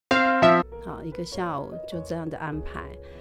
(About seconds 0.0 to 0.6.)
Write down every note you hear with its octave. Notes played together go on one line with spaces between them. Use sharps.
C4 F5
F3 E5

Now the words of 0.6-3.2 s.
好一个下午就这样的安排。